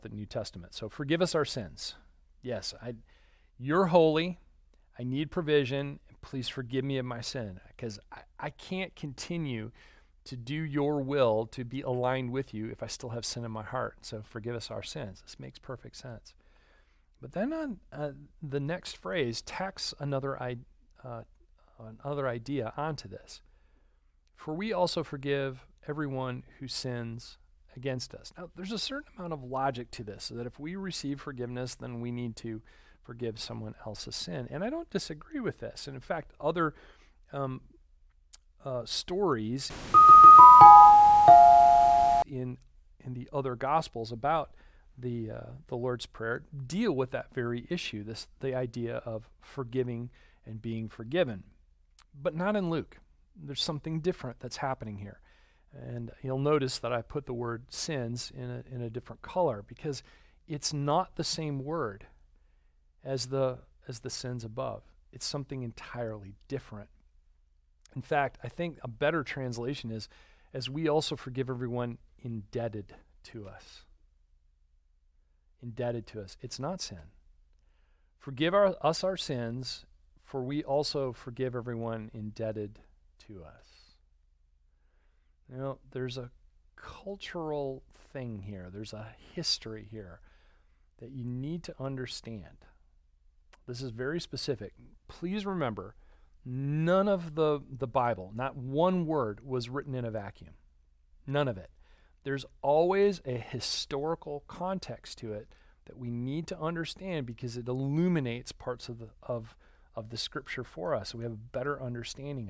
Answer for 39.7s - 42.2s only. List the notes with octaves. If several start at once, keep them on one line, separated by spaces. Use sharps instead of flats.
D#6
D#6
D#6
B5
G#5
F5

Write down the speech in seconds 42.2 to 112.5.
in in the other gospels about the uh, the Lord's prayer deal with that very issue. This the idea of forgiving and being forgiven, but not in Luke. There's something different that's happening here. And you'll notice that I put the word sins in a, in a different color because it's not the same word as the, as the sins above. It's something entirely different. In fact, I think a better translation is as we also forgive everyone indebted to us. Indebted to us. It's not sin. Forgive our, us our sins, for we also forgive everyone indebted to us. You know, there's a cultural thing here, there's a history here that you need to understand. This is very specific. Please remember, none of the, the Bible, not one word, was written in a vacuum. None of it. There's always a historical context to it that we need to understand because it illuminates parts of the, of, of the scripture for us so we have a better understanding